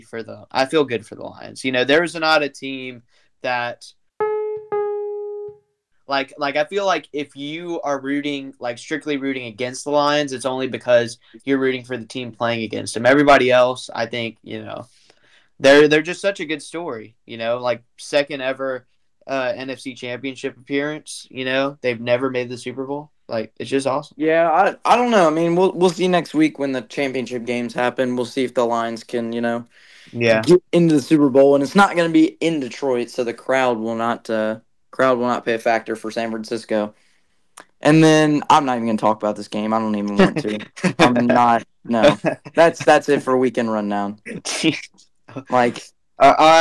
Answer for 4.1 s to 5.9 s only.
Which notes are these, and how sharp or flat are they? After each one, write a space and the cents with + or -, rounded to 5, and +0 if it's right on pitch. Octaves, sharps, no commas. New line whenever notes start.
G#4 +45
G#4 -10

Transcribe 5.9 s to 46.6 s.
like like I feel like if you are rooting like strictly rooting against the Lions, it's only because you're rooting for the team playing against them. Everybody else, I think, you know, they're they're just such a good story. You know, like second ever uh, NFC Championship appearance. You know, they've never made the Super Bowl. Like it's just awesome. Yeah, I I don't know. I mean, we'll we'll see next week when the championship games happen. We'll see if the Lions can, you know, Yeah. get into the Super Bowl, and it's not going to be in Detroit, so the crowd will not uh, crowd will not pay a factor for San Francisco. And then I'm not even going to talk about this game. I don't even want to. I'm not. No, that's that's it for weekend rundown. Like, Uh, all